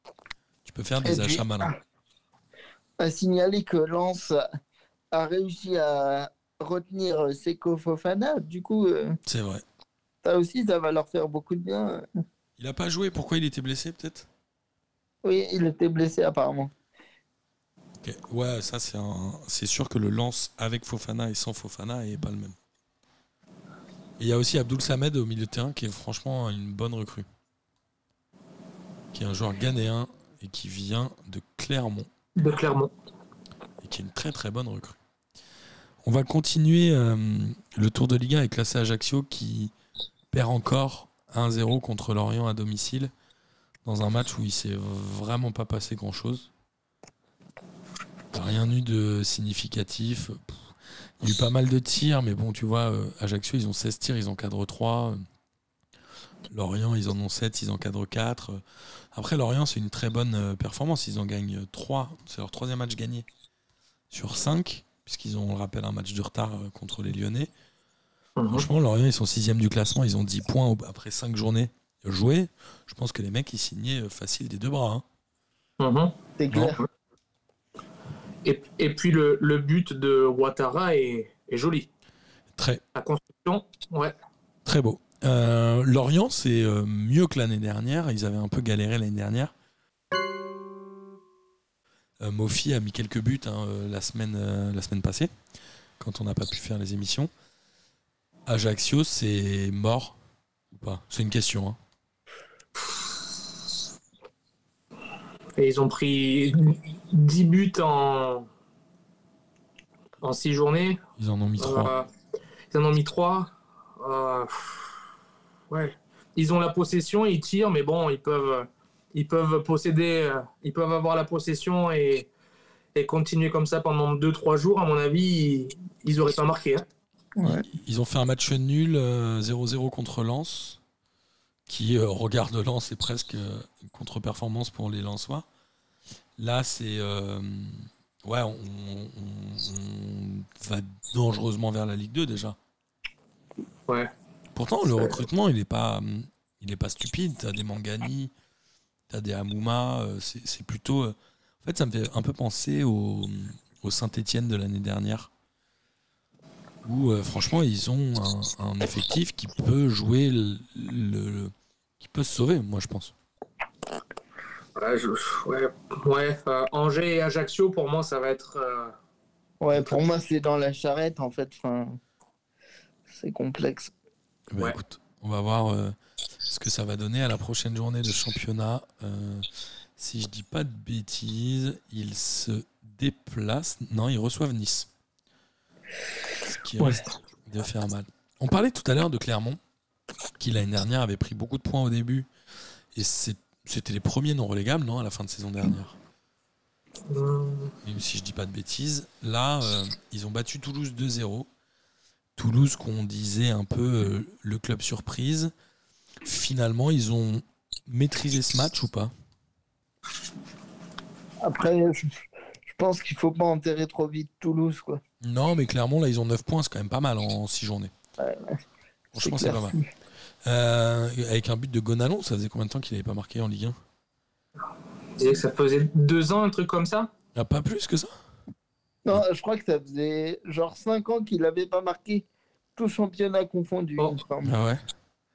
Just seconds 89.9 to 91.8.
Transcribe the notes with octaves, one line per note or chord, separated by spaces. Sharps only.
G3 F#4 C#5 C6 C#6 F#6 C7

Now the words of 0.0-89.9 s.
Tu peux faire des Et puis- achats malins. à signaler que Lens a- réussi à retenir Seko Fofana. Du coup, euh, C'est vrai. ça aussi, ça va leur faire beaucoup de bien. Il a pas joué. Pourquoi il était blessé, peut-être? Oui, il était blessé apparemment. Ouais, ça, c'est un... c'est sûr que le lance avec Fofana et sans Fofana est pas le même. Il y a aussi Abdul Samed au milieu de terrain qui est franchement une bonne recrue. Qui est un joueur ghanéen et qui vient de Clermont De Clermont. et qui est une très très bonne recrue. On va continuer euh, le tour de Ligue 1 avec l'AC Ajaccio qui perd encore 1-0 contre Lorient à domicile dans un match où il s'est vraiment pas passé grand chose. Rien eu de significatif. Il y a eu pas mal de tirs, mais bon, tu vois, euh, Ajaccio, ils ont 16 tirs, ils encadrent 3. Lorient, ils en ont 7, ils encadrent 4. Après, Lorient, c'est une très bonne euh, performance. Ils en gagnent 3. C'est leur troisième match gagné sur 5, puisqu'ils ont, on le rappelle, un match de retard euh, contre les Lyonnais. Mhm. Franchement, Lorient, ils sont sixième du classement. Ils ont 10 points après 5 journées jouées. Je pense que les mecs, ils signaient euh, facile des deux bras. hein. Mhm. C'est clair. Et, et puis le, le but de Ouattara est, est joli. Très, La construction, ouais. très beau. Euh, Lorient, c'est euh, mieux que l'année dernière. Ils avaient un peu galéré l'année dernière.